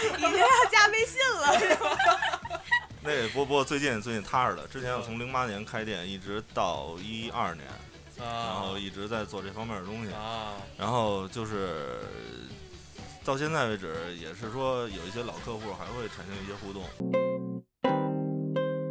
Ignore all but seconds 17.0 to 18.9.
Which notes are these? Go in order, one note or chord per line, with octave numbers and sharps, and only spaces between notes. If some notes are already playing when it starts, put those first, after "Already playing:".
Already playing: B2 F#3 A3 C4
C5
D#3 G3 C4 B4
C5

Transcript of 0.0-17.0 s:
已经要加微信了， 是吧？那不不过最近最近踏实了，之前我从零八年开店，一直到一二年，然啊后一直在做这方面的东西，啊然后就是到现在为止，也是说有一些老客户还会产生一些互动，